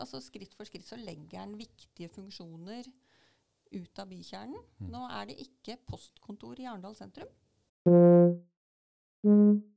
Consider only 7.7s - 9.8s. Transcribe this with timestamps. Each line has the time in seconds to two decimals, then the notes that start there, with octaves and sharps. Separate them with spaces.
7.86 F3
9.24 G#3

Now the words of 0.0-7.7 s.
Altså Skritt for skritt så legger den viktige funksjoner ut av bykjernen. Mm. Nå er det ikke postkontor i Arendal sentrum.